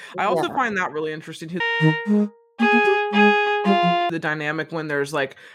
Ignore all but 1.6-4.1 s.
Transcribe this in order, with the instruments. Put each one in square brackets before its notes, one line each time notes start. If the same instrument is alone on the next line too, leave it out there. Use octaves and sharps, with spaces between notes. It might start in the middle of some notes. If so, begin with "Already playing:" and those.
Already playing: [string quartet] A#4
[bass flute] D#3
G#3
[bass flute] A#3 [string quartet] G#4
[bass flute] A#3
G4
[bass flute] G#3 [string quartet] G#4
[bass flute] G3 [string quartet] F4
[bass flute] F3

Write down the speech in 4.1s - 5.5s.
The dynamic when there's like